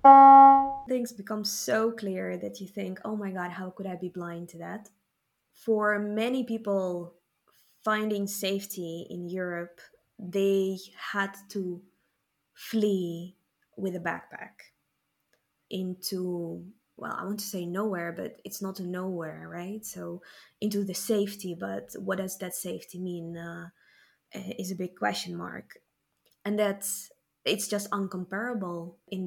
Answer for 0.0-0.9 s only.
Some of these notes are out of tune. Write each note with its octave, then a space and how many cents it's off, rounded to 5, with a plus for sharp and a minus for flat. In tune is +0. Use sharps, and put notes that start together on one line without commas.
C#4 -25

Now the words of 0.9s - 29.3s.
things become so clear that you think oh my god how could i be blind to that for many people finding safety in Europe, they had to flee with a backpack into well, I want to say nowhere, but it's not a nowhere, right? So into the safety, but what does that safety mean? Uh, Uh, is a big question mark, and that's it's just uncomparable in